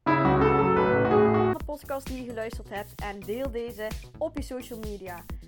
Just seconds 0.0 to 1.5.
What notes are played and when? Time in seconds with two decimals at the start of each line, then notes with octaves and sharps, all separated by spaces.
0.06 C#3 E4
0.24 C#2 F#4
0.41 C#3 A4
0.59 F#3 A4
0.76 A1 B4
0.93 A1
1.05 F#4
1.11 A2 G#4
1.34 F#4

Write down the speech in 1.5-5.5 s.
de podcast die je geluisterd hebt en deel deze op je social media.